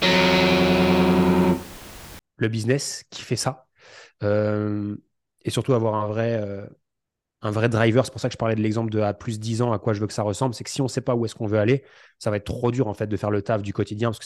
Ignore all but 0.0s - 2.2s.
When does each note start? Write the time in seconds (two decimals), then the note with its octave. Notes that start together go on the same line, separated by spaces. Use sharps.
0.03 F2 F#3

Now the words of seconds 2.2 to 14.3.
le business qui fait ça, euh, et surtout avoir un vrai, euh, un vrai driver. C'est pour ça que je parlais de l'exemple de à plus 10 ans, à quoi je veux que ça ressemble. C'est que si on ne sait pas où est-ce qu'on veut aller, ça va être trop dur en fait de faire le taf du quotidien parce que